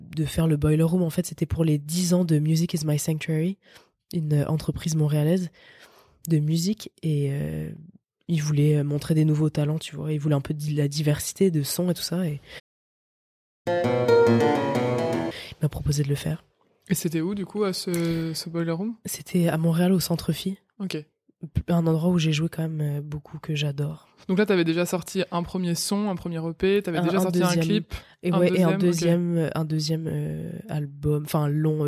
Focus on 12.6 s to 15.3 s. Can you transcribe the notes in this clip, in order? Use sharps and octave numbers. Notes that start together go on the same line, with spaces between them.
F3
B2
A#4
A#2
D3
C#3
B2
E3
E2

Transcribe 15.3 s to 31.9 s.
il m'a proposé de le faire. Et c'était où, du coup, à ce, ce boiler room? C'était à Montréal, au Centre Phi, Ok. Un endroit où j'ai joué quand même euh, beaucoup, que j'adore. Donc là, t'avais déjà sorti un premier son, un premier EP, t'avais déjà un sorti un deuxième. clip. Et Un ouais, et un deuxième, deuxième, euh, un deuxième euh, album, enfin un long